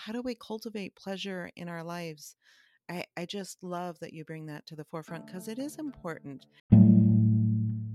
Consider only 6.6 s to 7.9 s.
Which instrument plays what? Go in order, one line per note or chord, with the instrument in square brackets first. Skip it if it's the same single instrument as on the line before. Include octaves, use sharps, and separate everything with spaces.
[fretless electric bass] A2 F#3 G3 A3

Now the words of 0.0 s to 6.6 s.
How do we cultivate pleasure in our lives? I, I just love that you bring that to the forefront because it is important